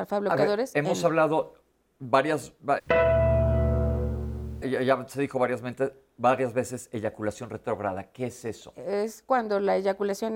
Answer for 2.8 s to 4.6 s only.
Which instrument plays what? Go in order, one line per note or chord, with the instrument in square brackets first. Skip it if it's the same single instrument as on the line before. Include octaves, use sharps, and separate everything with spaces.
[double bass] D2 A#2 [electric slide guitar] B4 E5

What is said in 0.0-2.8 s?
alfa ver, bloqueadores. hemos en- hablado varias, va-